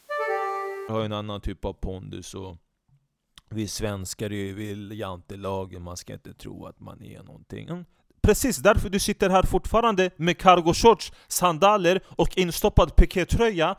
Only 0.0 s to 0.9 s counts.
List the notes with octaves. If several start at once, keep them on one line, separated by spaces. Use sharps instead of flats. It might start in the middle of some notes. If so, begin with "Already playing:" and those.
D5
A4
G4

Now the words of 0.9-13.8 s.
har ju en annan typ av pondus och vi svenskar är ju jantelagen, man ska inte tro att man är någonting mm. Precis, därför du sitter här fortfarande med cargo shorts, sandaler och instoppad pikétröja